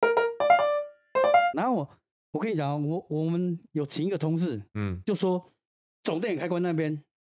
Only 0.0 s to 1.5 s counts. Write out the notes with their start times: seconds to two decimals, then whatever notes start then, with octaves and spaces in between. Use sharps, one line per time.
0.03 A#4
0.17 A#4
0.40 D5
0.50 F5
0.59 D5
1.15 C5
1.24 D5
1.34 F5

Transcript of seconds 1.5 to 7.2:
然后我我跟你讲，我我们有请一个同事，嗯，就说总电影开关那边，